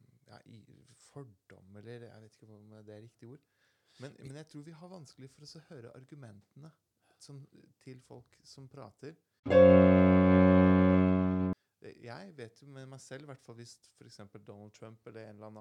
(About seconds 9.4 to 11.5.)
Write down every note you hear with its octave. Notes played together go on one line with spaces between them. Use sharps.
F#2 C5 C#5 F5